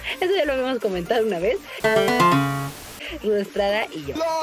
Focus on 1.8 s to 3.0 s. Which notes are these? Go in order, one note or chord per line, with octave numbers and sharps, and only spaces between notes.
A3
G3
B3
F3
C#3